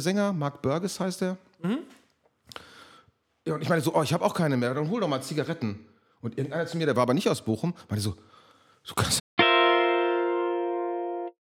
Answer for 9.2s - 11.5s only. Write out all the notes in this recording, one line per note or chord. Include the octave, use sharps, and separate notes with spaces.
F4 A#4 C5 E5